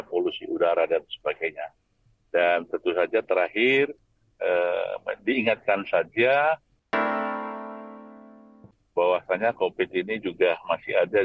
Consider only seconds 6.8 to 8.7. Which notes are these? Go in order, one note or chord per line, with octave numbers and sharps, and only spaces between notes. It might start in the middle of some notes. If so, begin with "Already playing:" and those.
A3 C4 D4 E4 A#4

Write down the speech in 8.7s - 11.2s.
bahwasanya COVID ini juga masih ada